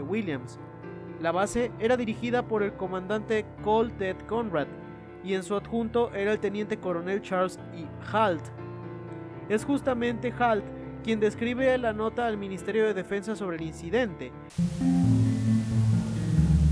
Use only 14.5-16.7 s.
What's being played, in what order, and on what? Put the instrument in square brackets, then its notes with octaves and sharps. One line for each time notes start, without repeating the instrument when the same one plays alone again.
[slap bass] F3
C4
A2
A3
A3
A2
F3
D#3
D2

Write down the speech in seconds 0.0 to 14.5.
Williams. La base era dirigida por el comandante Cole Ted Conrad y en su adjunto era el teniente coronel Charles E. Halt. Es justamente Halt quien describe la nota al Ministerio de Defensa sobre el incidente